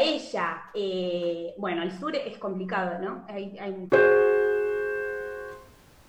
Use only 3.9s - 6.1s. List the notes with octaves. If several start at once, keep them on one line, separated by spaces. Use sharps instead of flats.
F#4 G#4 C5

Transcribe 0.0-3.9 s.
ella, eh, bueno, el sur es complicado, ¿no? Hay, hay